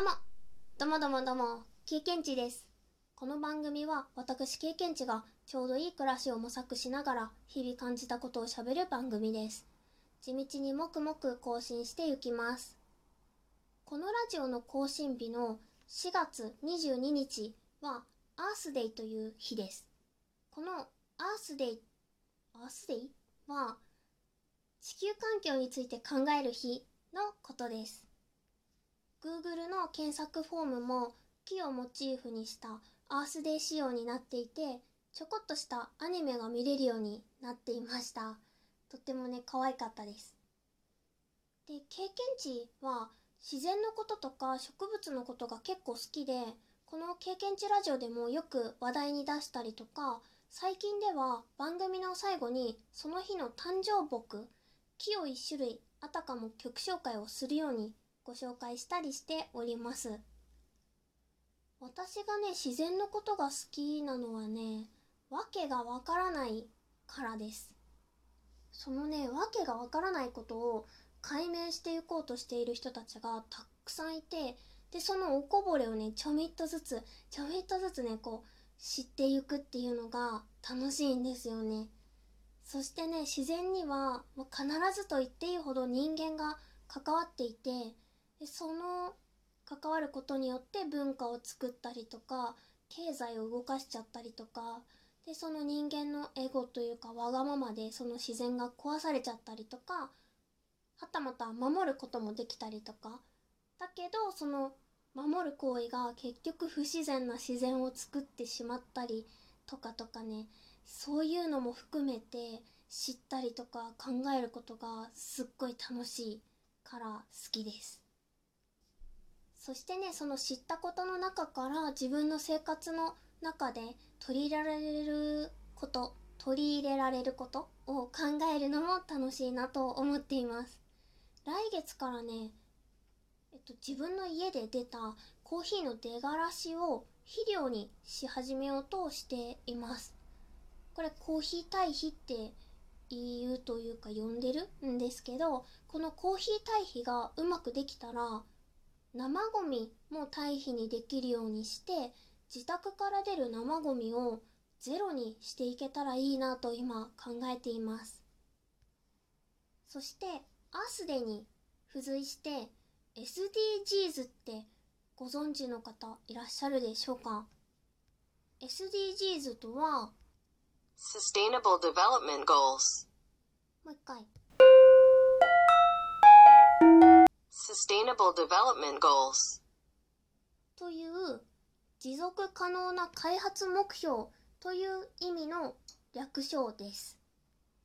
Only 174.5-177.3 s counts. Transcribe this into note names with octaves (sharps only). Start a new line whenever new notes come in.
C5
F5
E6
G#5
F5
E4
F#5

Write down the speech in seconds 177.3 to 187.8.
Sustainable Development Goals. という持続可能な開発目標という意味の略称です。